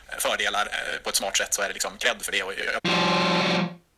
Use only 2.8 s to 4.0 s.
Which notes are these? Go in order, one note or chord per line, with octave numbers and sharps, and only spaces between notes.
F3 G3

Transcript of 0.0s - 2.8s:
fördelar eh, på ett smart sätt så är det liksom cred för det och jag